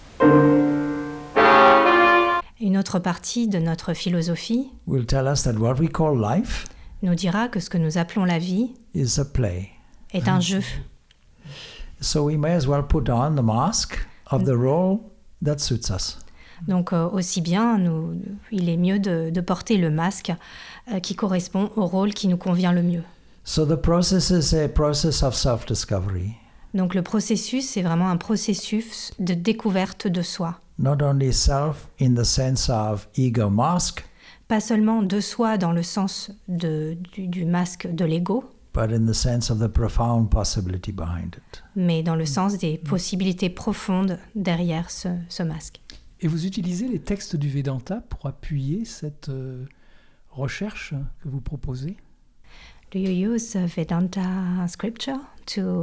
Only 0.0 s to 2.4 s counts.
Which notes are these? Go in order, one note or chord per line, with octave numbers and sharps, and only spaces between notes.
D3 A#4 C5
A2 C#3 G4 A4
F4 D5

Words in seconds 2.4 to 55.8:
une autre partie de notre philosophie will tell us that what we call life nous dira que ce que nous appelons la vie is a play. est un jeu. So we may as well put on the mask of the role that suits us. Donc euh, aussi bien, nous, il est mieux de, de porter le masque euh, qui correspond au rôle qui nous convient le mieux. So the process is a process of self discovery, Donc le processus, c'est vraiment un processus de découverte de soi. not only self in the sense of ego mask, Pas seulement de soi dans le sens de, du, du masque de l'ego, but in the sense of the profound possibility behind it. mais dans le sens des possibilités profondes derrière ce, ce masque. Et vous utilisez les textes du Vedanta pour appuyer cette euh, recherche que vous proposez? Do you use uh, Vedanta scripture to